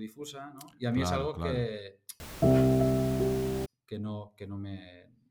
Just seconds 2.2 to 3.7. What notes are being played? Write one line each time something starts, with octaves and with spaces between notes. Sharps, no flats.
C2 C3 G3 E5
E5
G4